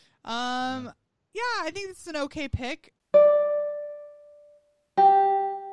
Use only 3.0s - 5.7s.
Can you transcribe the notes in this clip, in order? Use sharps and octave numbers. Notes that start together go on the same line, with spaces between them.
D5
G4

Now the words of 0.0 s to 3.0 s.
Um, yeah, I think this is an okay pick.